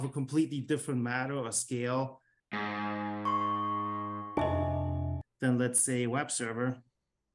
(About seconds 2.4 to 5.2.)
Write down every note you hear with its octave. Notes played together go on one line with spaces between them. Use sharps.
G#2
C6 C#6
F2 C3 D4 D#5 E5 G#5